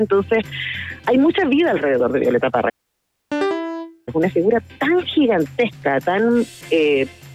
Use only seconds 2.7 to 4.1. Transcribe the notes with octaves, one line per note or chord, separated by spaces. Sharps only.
D4
G4
E4